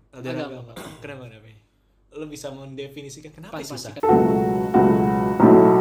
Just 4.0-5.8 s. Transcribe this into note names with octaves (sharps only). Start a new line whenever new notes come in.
A4
C#2 B2 F#3 A3 F#4
C#2 B2 F#3 A3 F#4
B1 A2 F#3 A3